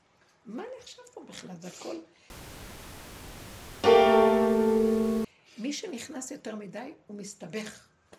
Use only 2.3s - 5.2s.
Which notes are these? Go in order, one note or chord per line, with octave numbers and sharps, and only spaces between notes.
A3 A#3 G4 A4 E5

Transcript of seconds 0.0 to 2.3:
מה נחשב פה בכלל? זה הכל...